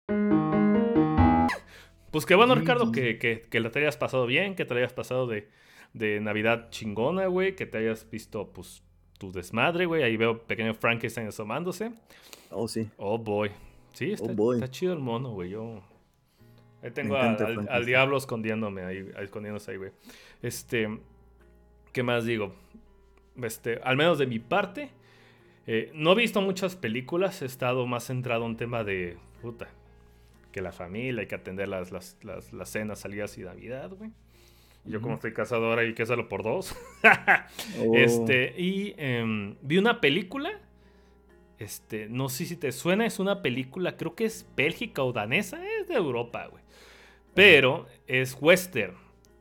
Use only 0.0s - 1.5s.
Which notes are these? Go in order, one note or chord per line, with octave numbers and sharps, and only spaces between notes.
G#3
D#3
G#3
A#3
D#3
E2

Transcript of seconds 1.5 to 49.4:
Pues qué bueno Ricardo que, que, que te hayas pasado bien que te hayas pasado de, de navidad chingona güey que te hayas visto pues tu desmadre güey. Ahí veo pequeño Frankenstein asomándose. Oh sí. Oh boy Sí, oh, está, chido el mono, güey. Yo. Ahí tengo al, diablo escondiéndome ahí, escondiéndose ahí, güey. Este. ¿Qué más digo? Este, al menos de mi parte. Eh, no he visto muchas películas. He estado más centrado en tema de. Puta. Que la familia, hay que atender las, las, las, cenas, salidas y Navidad, güey. Yo como estoy casado ahora y que hacerlo por dos. Oh. Este, y em, vi una película este, no sé si te suena, es una película, creo que es bélgica o danesa, es de Europa, güey. Pero es western.